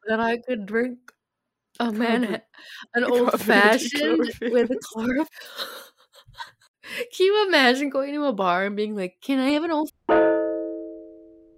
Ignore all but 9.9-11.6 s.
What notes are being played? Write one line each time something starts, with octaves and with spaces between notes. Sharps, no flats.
E4 A4 C5 D#5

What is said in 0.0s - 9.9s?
that I could drink a man an old fashioned with a chlorophyll. Can you imagine going to a bar and being like, "Can I have an old